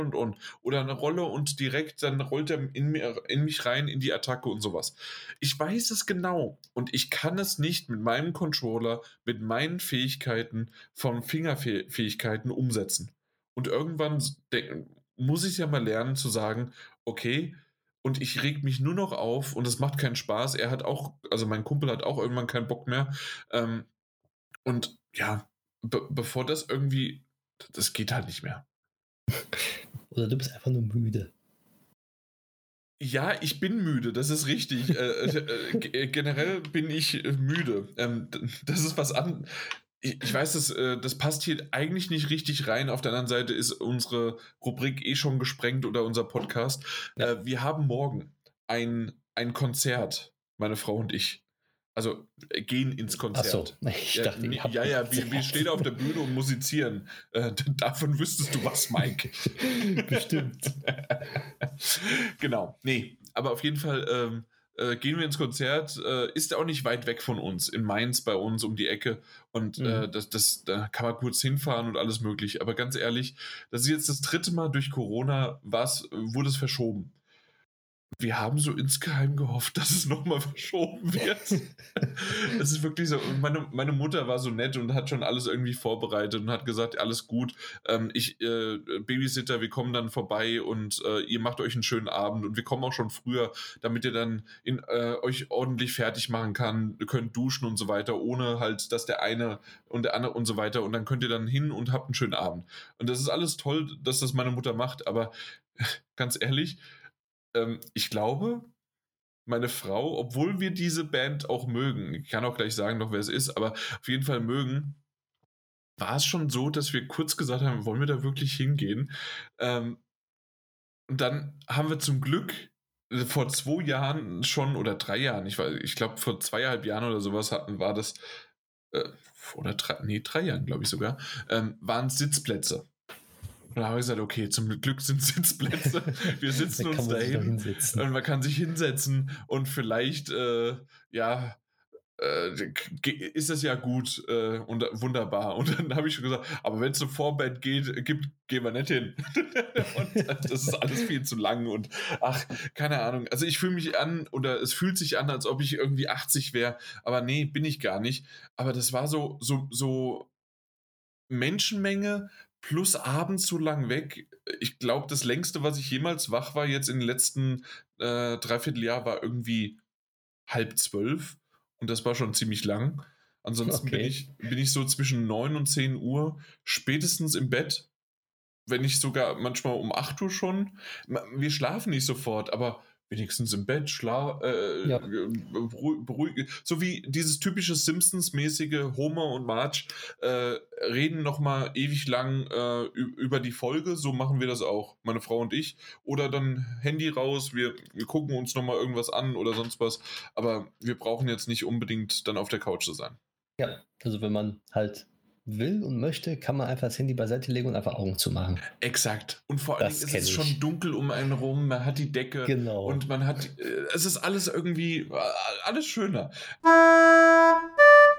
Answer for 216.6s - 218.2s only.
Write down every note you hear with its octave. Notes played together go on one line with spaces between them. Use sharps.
E4
D5